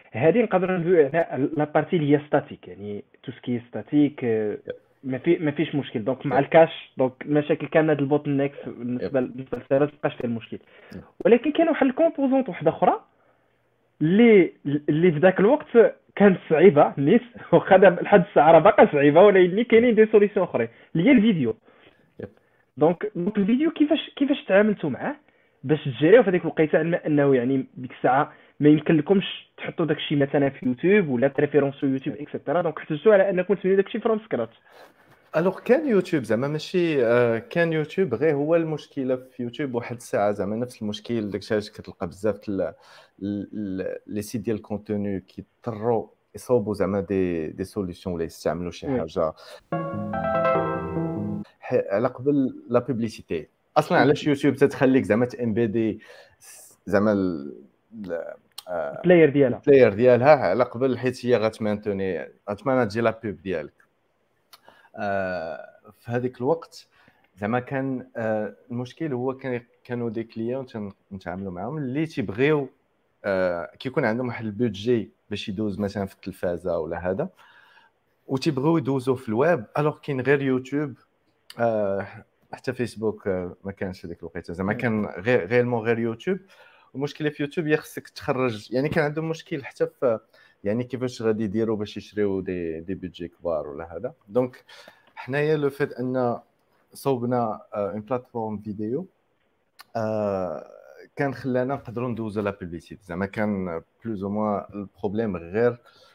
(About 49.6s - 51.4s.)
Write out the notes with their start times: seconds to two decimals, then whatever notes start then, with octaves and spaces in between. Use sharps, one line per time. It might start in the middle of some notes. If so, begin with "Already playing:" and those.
49.72 E3 C#5 F5
49.93 G#2
50.13 E2 E5 G5
50.24 E5 G5
50.34 E3 C5 E5
50.45 C5 E5
50.55 E3 G4 A#4
50.75 F2
50.96 E3
51.17 G#2